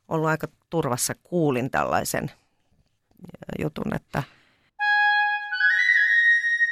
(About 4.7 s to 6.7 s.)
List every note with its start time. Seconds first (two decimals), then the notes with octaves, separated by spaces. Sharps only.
4.79 G#5
5.52 F#6
5.61 G#6
5.70 A#6
5.79 B6
5.89 A#6
5.97 G#6
6.05 A#6